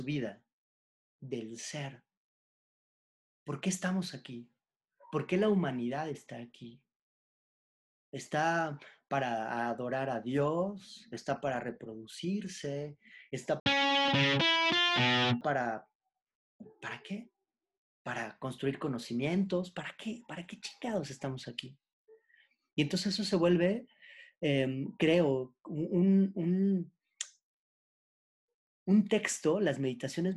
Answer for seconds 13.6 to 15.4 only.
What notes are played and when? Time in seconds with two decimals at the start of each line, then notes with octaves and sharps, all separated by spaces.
13.67 C#4
14.15 C#3
14.41 E4
14.72 F4
14.97 B2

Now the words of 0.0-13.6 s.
vida, del ser. ¿Por qué estamos aquí? ¿Por qué la humanidad está aquí? Está para adorar a Dios, está para reproducirse, está